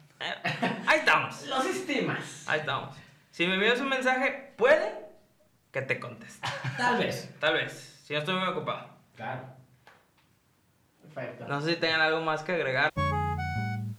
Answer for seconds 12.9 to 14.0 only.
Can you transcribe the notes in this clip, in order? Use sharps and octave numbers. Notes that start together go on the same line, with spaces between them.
F2 D3 G#3 C#5 C#6
G#4
F#5
A2 G3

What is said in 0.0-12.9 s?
Ahí estamos. Los estimas. Ahí estamos. Si me envías un mensaje, puede que te conteste. Tal vez. Tal vez. Si no estoy muy ocupado. Claro. Perfecto. No sé si tengan algo más que agregar.